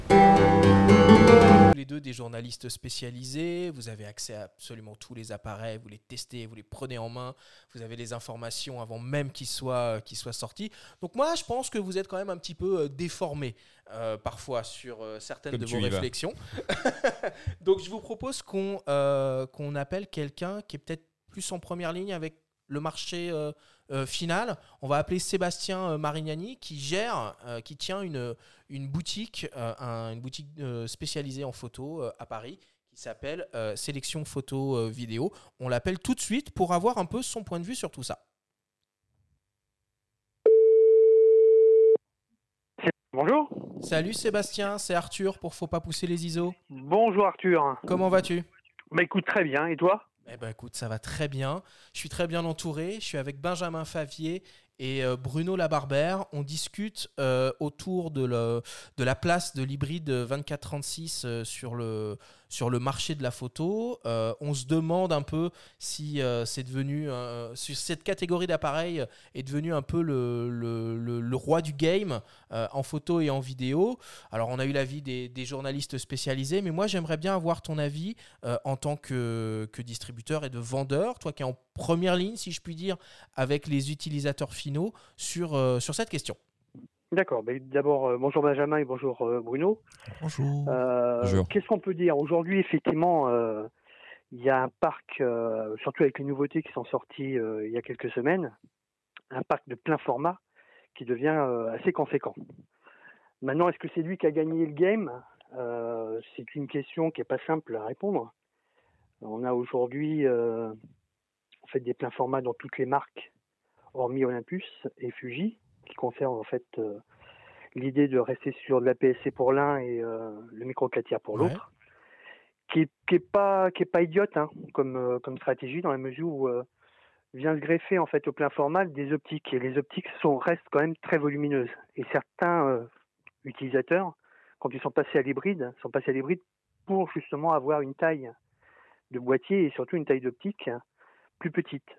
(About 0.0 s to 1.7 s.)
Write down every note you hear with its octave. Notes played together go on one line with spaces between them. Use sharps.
E3 G3
G2
G2
E3 G#3
A3
E3
A#3
G2
G#3